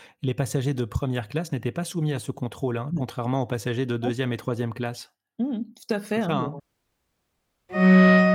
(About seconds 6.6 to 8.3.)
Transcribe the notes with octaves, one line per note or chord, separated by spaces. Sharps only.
F#3 D#5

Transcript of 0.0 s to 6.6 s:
les passagers de première classe n'étaient pas soumis à ce contrôle, hein, contrairement aux passagers de deuxième et troisième classe? Mmh, tout à fait. Hein.